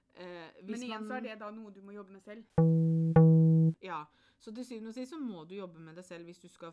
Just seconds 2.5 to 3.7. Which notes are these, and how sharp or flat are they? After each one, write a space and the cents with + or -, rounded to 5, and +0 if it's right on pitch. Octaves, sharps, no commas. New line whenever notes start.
E3 -20
E3 -35